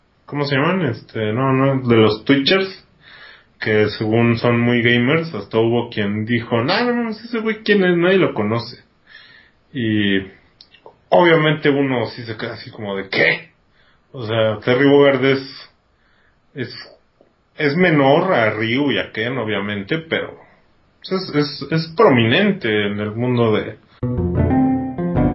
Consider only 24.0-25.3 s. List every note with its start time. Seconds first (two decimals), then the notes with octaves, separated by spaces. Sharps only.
24.03 B2
24.18 F2
24.35 B2 D3 A3
24.50 C4
24.98 F3
25.15 G1 F2 B2 D3